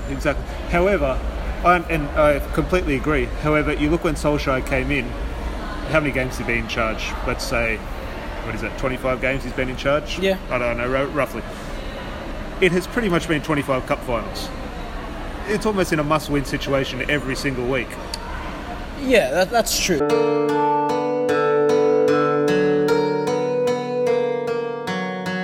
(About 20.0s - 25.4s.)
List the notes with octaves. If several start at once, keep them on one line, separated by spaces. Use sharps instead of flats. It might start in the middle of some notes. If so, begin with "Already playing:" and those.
Already playing: D3
A#3
D4
B3
D3
B3
D3
F#3
A#4
B3
B3
A#3
A#3
F#3
F#3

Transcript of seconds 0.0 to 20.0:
Exactly. However, I, and I completely agree. However, you look when Solskjaer came in, how many games he been in charge? Let's say, what is that, 25 games he's been in charge? Yeah. I don't know, ro- roughly. It has pretty much been 25 cup finals. It's almost in a must win situation every single week. Yeah, that, that's true.